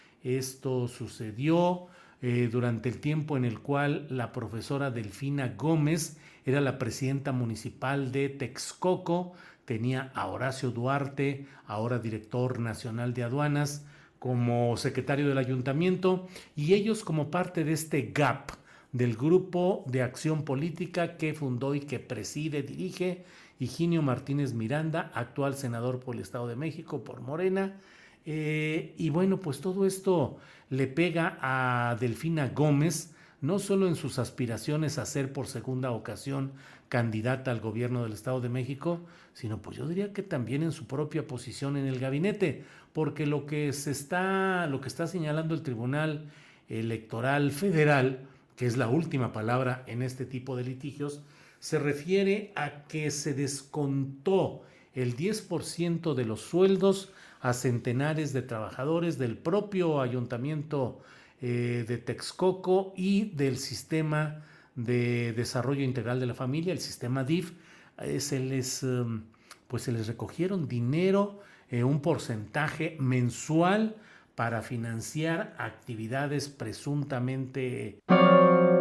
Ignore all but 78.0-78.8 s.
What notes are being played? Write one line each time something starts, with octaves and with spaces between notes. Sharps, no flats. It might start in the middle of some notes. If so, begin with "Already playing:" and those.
F3 F#3 C4 C#5 D5 F5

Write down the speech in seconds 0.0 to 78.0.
Esto sucedió eh, durante el tiempo en el cual la profesora Delfina Gómez era la presidenta municipal de Texcoco, tenía a Horacio Duarte, ahora director nacional de aduanas, como secretario del ayuntamiento, y ellos como parte de este GAP, del Grupo de Acción Política que fundó y que preside, dirige Higinio Martínez Miranda, actual senador por el Estado de México por Morena. Eh, y bueno, pues todo esto le pega a Delfina Gómez, no solo en sus aspiraciones a ser por segunda ocasión candidata al gobierno del Estado de México, sino pues yo diría que también en su propia posición en el gabinete, porque lo que se está, lo que está señalando el Tribunal Electoral Federal, que es la última palabra en este tipo de litigios, se refiere a que se descontó el 10% de los sueldos a centenares de trabajadores del propio ayuntamiento eh, de Texcoco y del sistema de desarrollo integral de la familia, el sistema DIF. Eh, se les, em, pues se les recogieron dinero, eh, un porcentaje mensual para financiar actividades presuntamente